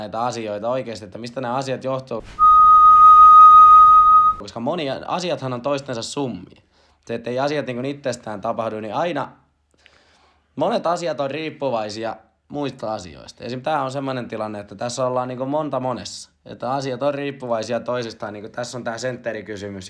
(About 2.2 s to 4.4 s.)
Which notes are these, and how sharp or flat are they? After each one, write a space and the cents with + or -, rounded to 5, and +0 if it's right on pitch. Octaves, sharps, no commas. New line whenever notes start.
D#6 +5